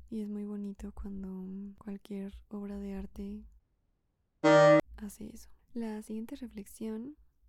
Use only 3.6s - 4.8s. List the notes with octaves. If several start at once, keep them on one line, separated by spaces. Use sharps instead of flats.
D#3 D5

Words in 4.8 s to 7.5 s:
hace eso. La siguiente reflexión